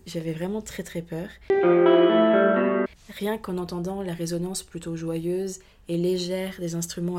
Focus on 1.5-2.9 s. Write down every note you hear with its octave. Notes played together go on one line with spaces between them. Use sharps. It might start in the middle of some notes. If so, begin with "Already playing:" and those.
Already playing: G4
F3
E4
A3
G3
B2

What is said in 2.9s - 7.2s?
rien qu'en entendant la résonance plutôt joyeuse et légère des instruments